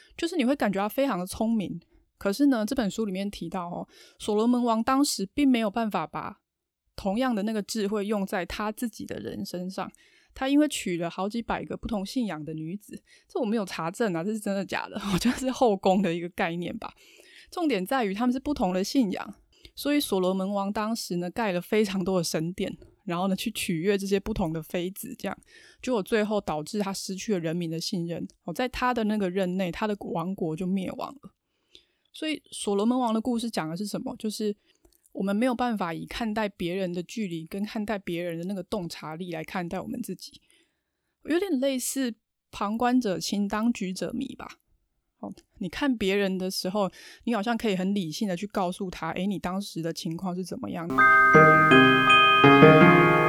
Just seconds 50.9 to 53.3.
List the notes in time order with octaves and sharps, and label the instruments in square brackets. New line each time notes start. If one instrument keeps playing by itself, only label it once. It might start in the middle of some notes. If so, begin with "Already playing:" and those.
Already playing: [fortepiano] C3
[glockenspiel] D#6 G6 C7
[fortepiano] D#3 [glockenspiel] D#6 G6 C7
[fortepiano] C3 [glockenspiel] D#6 G#6 D#7 G7
[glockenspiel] D#6 G#6 D#7 G7
[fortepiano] C#3 [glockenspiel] C#6 G#6 C7
[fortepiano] D#3
[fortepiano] F3 [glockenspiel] C#6 G#6 C7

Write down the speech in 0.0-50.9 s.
就是你会感觉他非常的聪明。可是呢，这本书里面提到哦，所罗门王当时并没有办法把同样的那个智慧用在他自己的人身上。他因为娶了好几百个不同信仰的女子，这我没有查证啊，这是真的假的？我觉得是后宫的一个概念吧。重点在于他们是不同的信仰，所以所罗门王当时呢盖了非常多的神殿，然后呢去取悦这些不同的妃子，这样结果最后导致他失去了人民的信任。哦，在他的那个任内，他的王国就灭亡了。所以，所罗门王的故事讲的是什么？就是我们没有办法以看待别人的距离跟看待别人的那个洞察力来看待我们自己，有点类似旁观者清，当局者迷吧。好，你看别人的时候，你好像可以很理性的去告诉他，诶，你当时的情况是怎么样？